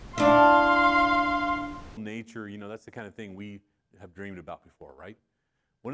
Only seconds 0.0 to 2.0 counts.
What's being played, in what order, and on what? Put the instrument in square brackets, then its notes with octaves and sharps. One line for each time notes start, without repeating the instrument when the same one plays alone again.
[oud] D4 E4 [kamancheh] F5 C6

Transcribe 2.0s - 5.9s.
nature, you know, that's the kind of thing we have dreamed about before, right? One